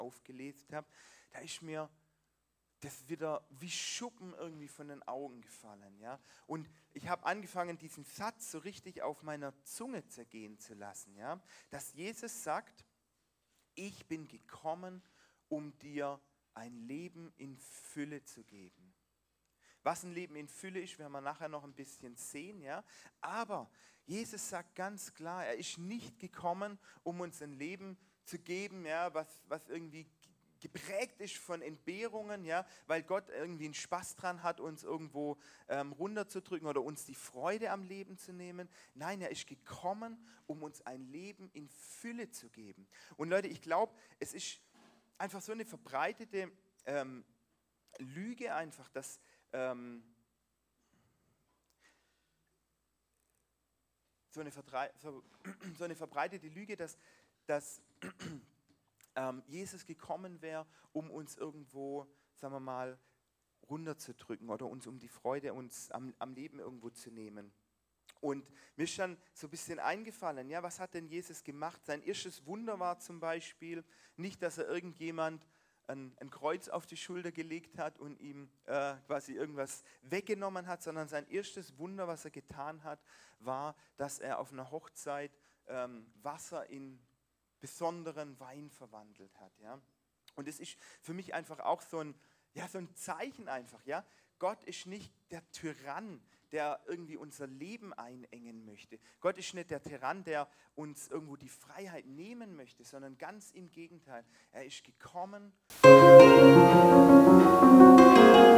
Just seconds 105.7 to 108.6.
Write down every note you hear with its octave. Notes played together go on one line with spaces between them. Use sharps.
C#3 C5
F4
C#3 A#4
C#4
F3
F3
C#4
C#4
F#3
F#4
C4
F#4
F#4 C5
A#3 G#4
A#3 G#4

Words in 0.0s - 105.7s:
aufgelesen habe, da ist mir das wieder wie Schuppen irgendwie von den Augen gefallen. Ja? Und ich habe angefangen, diesen Satz so richtig auf meiner Zunge zergehen zu lassen. Ja? Dass Jesus sagt, ich bin gekommen, um dir ein Leben in Fülle zu geben. Was ein Leben in Fülle ist, werden wir nachher noch ein bisschen sehen. Ja? Aber Jesus sagt ganz klar, er ist nicht gekommen, um uns ein Leben zu geben, ja, was, was irgendwie geprägt ist von Entbehrungen, ja, weil Gott irgendwie einen Spaß dran hat, uns irgendwo ähm, runterzudrücken oder uns die Freude am Leben zu nehmen. Nein, er ist gekommen, um uns ein Leben in Fülle zu geben. Und Leute, ich glaube, es ist einfach so eine verbreitete ähm, Lüge einfach, dass, ähm, so, eine so, eine verbreitete Lüge, dass, dass ähm, Jesus gekommen wäre, um uns irgendwo, sagen wir mal, runterzudrücken oder uns um die Freude uns am, am Leben irgendwo zu nehmen. Und mir ist dann so ein bisschen eingefallen, ja, was hat denn Jesus gemacht? Sein erstes Wunder war zum Beispiel nicht, dass er irgendjemand ein, ein, Kreuz auf die Schulter gelegt hat und ihm äh, quasi irgendwas weggenommen hat, sondern sein erstes Wunder, was er getan hat, war, dass er auf einer Hochzeit ähm, Wasser in besonderen Wein verwandelt hat. Ja? Und es ist für mich einfach auch so ein, ja, so ein Zeichen einfach. Ja? Gott ist nicht der Tyrann, der irgendwie unser Leben einengen möchte. Gott ist nicht der Tyrann, der uns irgendwo die Freiheit nehmen möchte, sondern ganz im Gegenteil. Er ist gekommen,